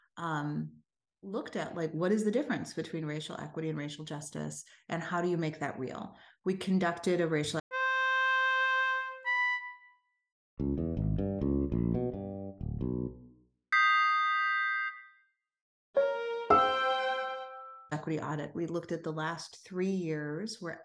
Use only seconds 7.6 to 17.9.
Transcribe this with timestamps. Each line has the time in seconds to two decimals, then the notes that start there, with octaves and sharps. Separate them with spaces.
7.73 C5
9.26 B5
10.60 C#2
10.78 E2
10.97 G#1
11.18 G2
11.41 C#2
11.72 A#1
11.94 B2
12.14 G2
12.61 D1
12.81 B1
13.72 D#6 G6 B6 C7
15.97 A#4 C#5
16.50 G#4 C5 F5 G5 E6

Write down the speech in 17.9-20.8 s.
equity audit. We looked at the last three years where